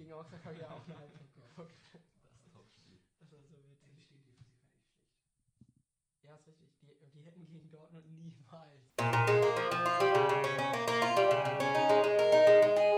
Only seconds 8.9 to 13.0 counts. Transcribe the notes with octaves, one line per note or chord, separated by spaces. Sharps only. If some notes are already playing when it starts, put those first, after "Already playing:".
A#2
A#2
G#3
A#3
F3
F3
F4
G3
C#3
C#3
C#4
C#4
A#3
A#3
F4
G3
C#3
C#3
C#4
D#4
G#3
G#3
A#4
D#4
G#3
G#3
G#4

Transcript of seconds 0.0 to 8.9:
gegen Augsburg habe ich ja auch eine Halbzeit geguckt. Das Topspiel. Das war so Ey, die witzig. stehen defensiv echt schlecht. Ja, ist richtig. Die, die hätten gegen Dortmund niemals.